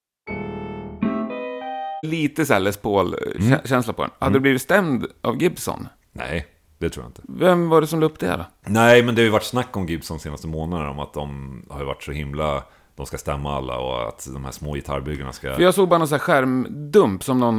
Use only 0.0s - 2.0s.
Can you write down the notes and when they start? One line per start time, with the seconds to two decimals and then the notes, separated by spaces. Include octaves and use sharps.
0.27 D#1 G#3 A4 C#7
1.03 A3 C4 D#4 G4 E5
1.30 B4 D#5
1.61 G5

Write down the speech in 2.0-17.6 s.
lite så här Les Paul-känsla på den. Hade du blivit stämd av Gibson? nej, det tror jag inte. Vem var det som la upp det då? Nej, men det har ju varit snack om Gibson senaste månaderna om att de har ju varit så himla... De ska stämma alla och att de här små gitarrbyggarna ska... För jag såg bara någon sån här skärmdump som någon